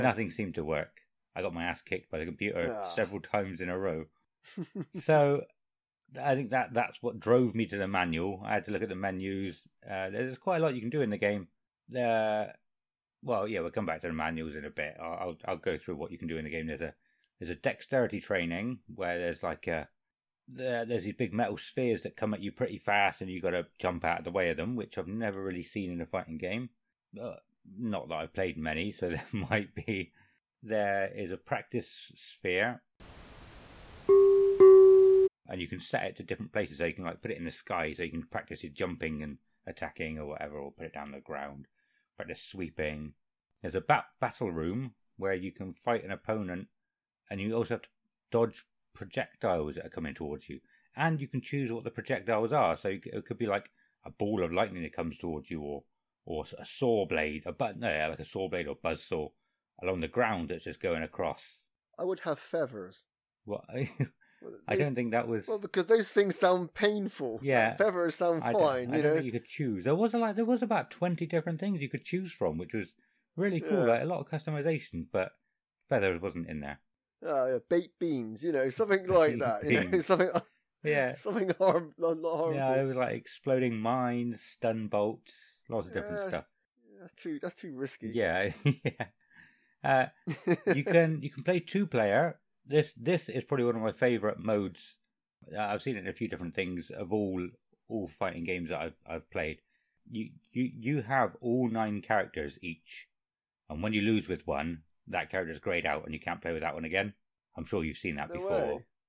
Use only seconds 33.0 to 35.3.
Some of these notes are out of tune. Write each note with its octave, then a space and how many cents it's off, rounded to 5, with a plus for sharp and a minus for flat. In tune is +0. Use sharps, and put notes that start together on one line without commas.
G4 +5
G4 -45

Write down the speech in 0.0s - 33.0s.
Nothing seemed to work. I got my ass kicked by the computer Ah. several times in a row. so I think that that's what drove me to the manual. I had to look at the menus. Uh, there's quite a lot you can do in the game. Uh, well, yeah, we'll come back to the manuals in a bit. I'll, I'll I'll go through what you can do in the game. There's a there's a dexterity training where there's like a there, there's these big metal spheres that come at you pretty fast, and you've got to jump out of the way of them, which I've never really seen in a fighting game. Not that I've played many, so there might be. There is a practice sphere,